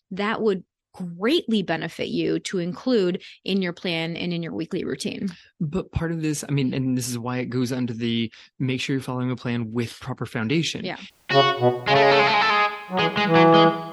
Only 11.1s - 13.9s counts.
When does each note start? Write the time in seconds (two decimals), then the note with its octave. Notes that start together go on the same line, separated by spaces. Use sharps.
11.32 C#3 F#4
11.60 B2
11.87 C#3 G#3
11.95 A3
12.03 G#3
12.11 A3
12.19 G#3
12.27 A3
12.34 G#3
12.41 A3
12.50 G#3
12.91 F#3
12.99 E3 G#3
13.17 G#3
13.26 E3
13.36 F#3
13.54 G#3